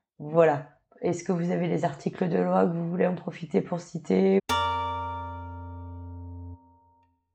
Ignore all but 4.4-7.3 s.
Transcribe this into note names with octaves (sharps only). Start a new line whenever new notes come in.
F2 A#4 D5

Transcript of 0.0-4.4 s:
Voilà. Est-ce que vous avez les articles de loi que vous voulez en profiter pour citer